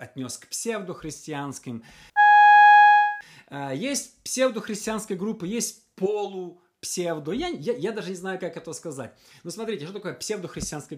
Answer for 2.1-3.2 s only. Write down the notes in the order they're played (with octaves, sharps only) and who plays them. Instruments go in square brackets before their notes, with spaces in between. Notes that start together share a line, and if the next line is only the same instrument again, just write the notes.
[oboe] G#5